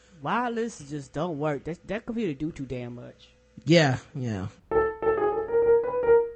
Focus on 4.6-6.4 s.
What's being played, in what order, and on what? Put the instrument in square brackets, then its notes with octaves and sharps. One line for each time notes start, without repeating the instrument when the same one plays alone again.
[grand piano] A4
A4
G#4
A4
A#4
A#4
B4
A#4